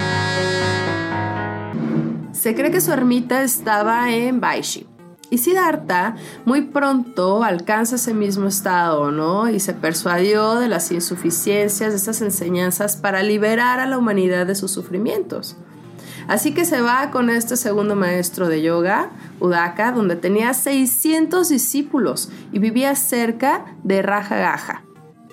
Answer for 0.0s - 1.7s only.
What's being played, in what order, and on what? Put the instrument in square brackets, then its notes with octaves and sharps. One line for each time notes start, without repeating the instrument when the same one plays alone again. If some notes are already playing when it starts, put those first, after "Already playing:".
Already playing: [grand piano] G#2 D#3 F#3 [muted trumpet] C#4
[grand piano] G#2
F#3
G#2
E3
G#2
G#3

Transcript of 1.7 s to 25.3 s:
Se cree que su ermita estaba en Baishi. Y Siddhartha muy pronto alcanza ese mismo estado, ¿no? Y se persuadió de las insuficiencias de estas enseñanzas para liberar a la humanidad de sus sufrimientos. Así que se va con este segundo maestro de yoga, Udaka, donde tenía 600 discípulos y vivía cerca de Rajagaja.